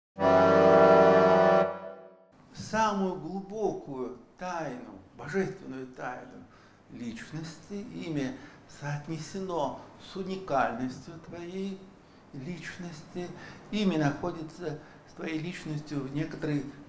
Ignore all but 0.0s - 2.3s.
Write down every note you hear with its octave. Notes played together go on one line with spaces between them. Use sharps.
F#2 E3 G3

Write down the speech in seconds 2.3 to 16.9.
самую глубокую тайну, божественную тайну личности. Имя соотнесено с уникальностью твоей личности. Имя находится с твоей личностью в некоторой